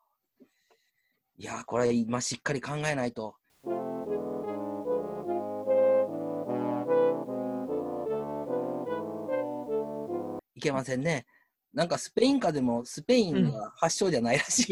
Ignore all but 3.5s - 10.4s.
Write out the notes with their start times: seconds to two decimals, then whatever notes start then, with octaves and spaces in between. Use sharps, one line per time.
3.64 C3 F3 A3 C4 F4
4.04 E2 D3 G#3 B3 G#4
4.44 G#2 G#3 D4 G#4
4.85 D2 D3 F3 G#3 B4
5.25 G#2 G#3 C4 F4
5.65 A2 G#3 C4 C5
6.06 A2 E3 B3 D4
6.45 B2 G#3 D4
6.85 C3 E3 A3 D4 B4
7.26 B2 G#3 C4
7.66 F2 D3 F3 B3 D4 A4
8.06 D2 D3 A3 D4 A4
8.46 C3 F3 B3 D4 B4
8.86 G#2 E3 A3 B4
9.27 B2 B3 D4 C5
9.67 D2 D3 A3 D4 A4
10.07 G#2 F3 B3 F4